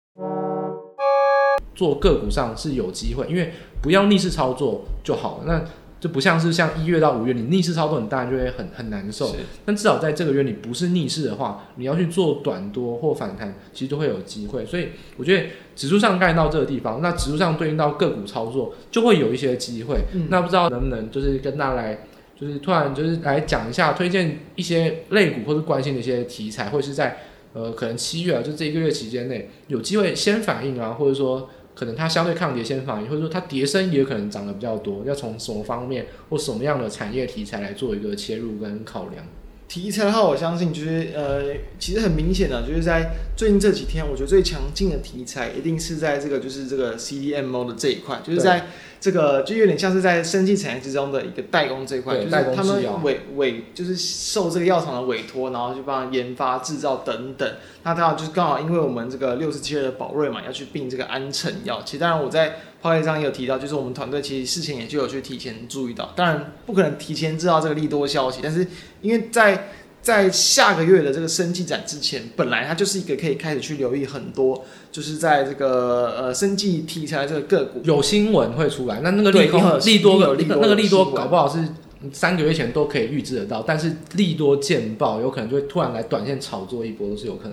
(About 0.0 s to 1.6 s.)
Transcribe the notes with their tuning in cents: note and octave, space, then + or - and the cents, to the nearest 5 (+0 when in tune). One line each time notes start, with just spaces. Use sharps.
D#3 -25 F#3 +25
C#5 +0 G#5 +0 D6 +0